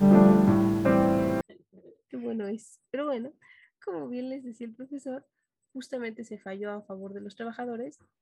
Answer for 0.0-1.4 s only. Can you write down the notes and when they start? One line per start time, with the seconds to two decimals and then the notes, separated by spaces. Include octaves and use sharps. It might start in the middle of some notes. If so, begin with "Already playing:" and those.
Already playing: D3 G3 A3
0.11 F3 A3 D4
0.47 A2
0.85 E3 G3 C4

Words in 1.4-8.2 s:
Qué bueno es. Pero bueno, como bien les decía el profesor, justamente se falló a favor de los trabajadores